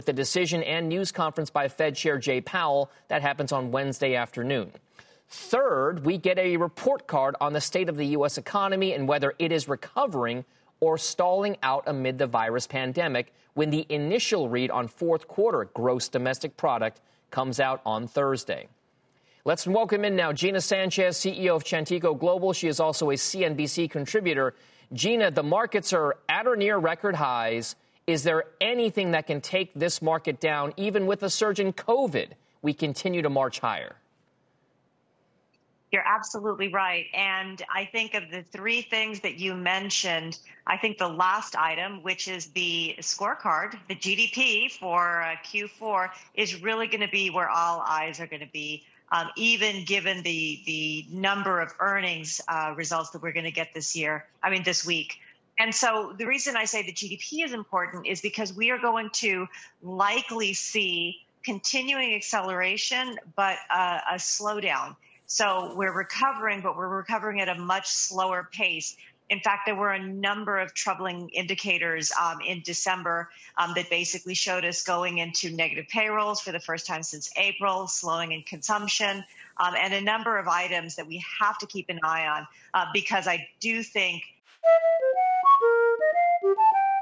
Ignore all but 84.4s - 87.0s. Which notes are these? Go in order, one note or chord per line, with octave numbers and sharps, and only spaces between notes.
E5
E5
C5
F#5
C#6
A#4
D#5
F5
G4
A5
G5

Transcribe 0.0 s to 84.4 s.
the decision and news conference by Fed Chair Jay Powell that happens on Wednesday afternoon. Third, we get a report card on the state of the U.S. economy and whether it is recovering or stalling out amid the virus pandemic when the initial read on fourth quarter gross domestic product comes out on Thursday. Let's welcome in now Gina Sanchez, CEO of Chantico Global. She is also a CNBC contributor. Gina, the markets are at or near record highs. Is there anything that can take this market down, even with a surge in COVID? We continue to march higher. You're absolutely right. And I think of the three things that you mentioned, I think the last item, which is the scorecard, the GDP for uh, Q4, is really going to be where all eyes are going to be. Um, even given the the number of earnings uh, results that we're going to get this year, I mean this week. And so the reason I say the GDP is important is because we are going to likely see continuing acceleration, but uh, a slowdown. So we're recovering, but we're recovering at a much slower pace. In fact, there were a number of troubling indicators um, in December um, that basically showed us going into negative payrolls for the first time since April, slowing in consumption, um, and a number of items that we have to keep an eye on uh, because I do think